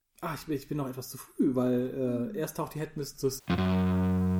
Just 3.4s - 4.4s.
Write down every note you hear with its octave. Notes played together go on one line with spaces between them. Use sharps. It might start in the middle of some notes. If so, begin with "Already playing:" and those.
F2
F#2